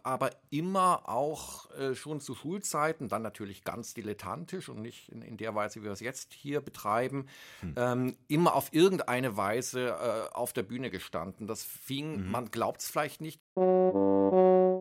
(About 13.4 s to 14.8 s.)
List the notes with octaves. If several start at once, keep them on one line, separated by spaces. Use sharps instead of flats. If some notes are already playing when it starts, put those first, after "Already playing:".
F#3
G2
F#3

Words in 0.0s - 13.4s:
aber immer auch äh, schon zu Schulzeiten, dann natürlich ganz dilettantisch und nicht in, in der Weise, wie wir es jetzt hier betreiben, hm. ähm, immer auf irgendeine Weise äh, auf der Bühne gestanden. Das fing, mhm. man glaubt es vielleicht nicht,